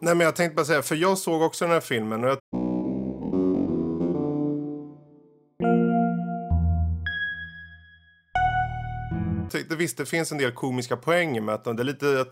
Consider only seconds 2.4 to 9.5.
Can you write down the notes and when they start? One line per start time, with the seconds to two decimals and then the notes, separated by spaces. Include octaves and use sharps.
2.53 B1
2.83 C2
3.20 E1
3.32 F#2
3.54 F#1
3.67 E2
4.00 F2
4.14 D3
5.60 F3 A#3 F5
6.50 E2
7.06 G#6
8.35 D#1 F#5
9.11 F2 G#2 E3